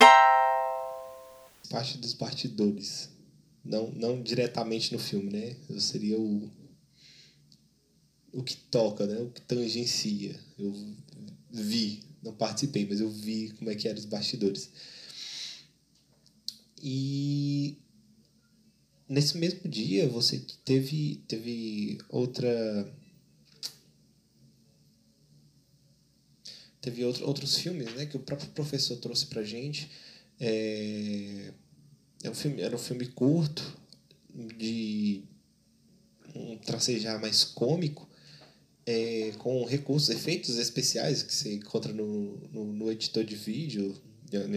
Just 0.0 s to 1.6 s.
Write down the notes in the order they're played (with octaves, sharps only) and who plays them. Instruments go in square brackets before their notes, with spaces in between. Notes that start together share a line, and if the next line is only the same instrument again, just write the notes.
[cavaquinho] C5 E5 G5 A#5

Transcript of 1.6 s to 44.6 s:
parte dos bastidores. Não não diretamente no filme, né? Eu seria o o que toca, né? O que tangencia. Eu vi, não participei, mas eu vi como é que eram os bastidores. E nesse mesmo dia você teve, teve outra. Teve outro, outros filmes né, que o próprio professor trouxe pra gente. É, é um filme, era um filme curto, de um tracejar mais cômico, é, com recursos, efeitos especiais que você encontra no, no, no editor de vídeo, em